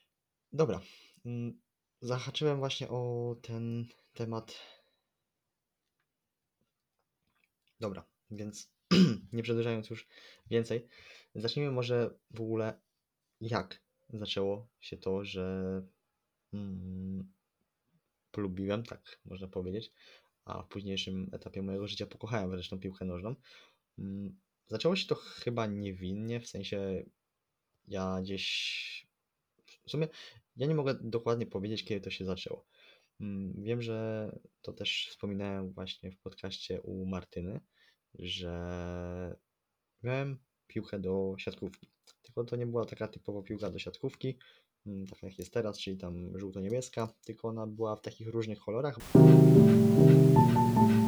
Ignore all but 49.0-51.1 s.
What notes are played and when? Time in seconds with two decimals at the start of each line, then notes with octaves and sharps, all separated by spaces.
49.15 C3 D#3 F#3
49.55 A2 G3
49.96 C3 D#3 G3
50.36 A#2 F#3 A5
50.56 A5
50.76 A2 G3 A5